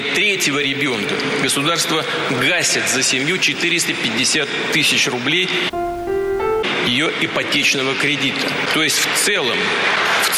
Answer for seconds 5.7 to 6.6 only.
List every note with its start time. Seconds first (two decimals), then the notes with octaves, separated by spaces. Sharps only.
5.73 F4
6.07 G4
6.40 A4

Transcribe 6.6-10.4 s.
ее ипотечного кредита. То есть в целом в